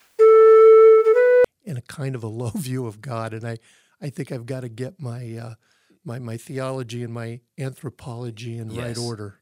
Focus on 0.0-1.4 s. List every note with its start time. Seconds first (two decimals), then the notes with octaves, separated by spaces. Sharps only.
0.19 A4
1.05 A4
1.15 B4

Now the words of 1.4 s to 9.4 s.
and a kind of a low view of God, and I I think I've got to get my uh, my my theology and my anthropology in right order.